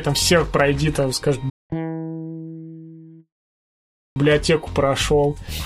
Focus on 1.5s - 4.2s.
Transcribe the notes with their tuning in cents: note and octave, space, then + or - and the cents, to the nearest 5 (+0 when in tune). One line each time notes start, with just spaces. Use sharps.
E3 -30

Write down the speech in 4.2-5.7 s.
библиотеку прошел.